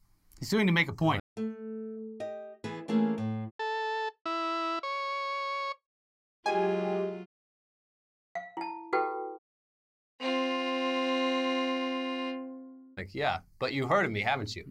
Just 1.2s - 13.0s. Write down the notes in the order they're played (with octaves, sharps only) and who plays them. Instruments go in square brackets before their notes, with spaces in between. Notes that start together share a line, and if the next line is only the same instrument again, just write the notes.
[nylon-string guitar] A3
G4 D#5
E3 B3 G#4 B4
E3 A3 A#3 C#4 E4 G#4
A2
[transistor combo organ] A4
E4
C#5
[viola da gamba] F#3 F4 [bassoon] G#3 [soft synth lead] G4 [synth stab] G#5
[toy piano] F5
E4 A5
E4 F#4 G4 A4 B4 G5
[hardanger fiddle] C4 F4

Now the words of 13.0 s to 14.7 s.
Like, yeah, but you heard of me, haven't you?